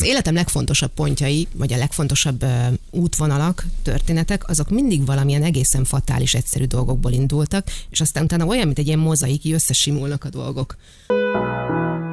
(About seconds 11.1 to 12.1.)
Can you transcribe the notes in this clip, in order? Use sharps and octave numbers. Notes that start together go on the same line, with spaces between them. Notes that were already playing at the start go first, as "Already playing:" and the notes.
Already playing: G#3 B4
B1
E3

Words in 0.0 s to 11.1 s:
az életem legfontosabb pontjai, vagy a legfontosabb uh, útvonalak, történetek, azok mindig valamilyen egészen fatális, egyszerű dolgokból indultak, és aztán utána olyan, mint egy ilyen mozaik, így összesimulnak a dolgok.